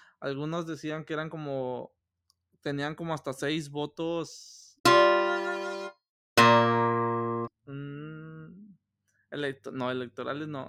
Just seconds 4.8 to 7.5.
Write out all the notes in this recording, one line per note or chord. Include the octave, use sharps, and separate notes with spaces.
G3 F4
A#2 A#3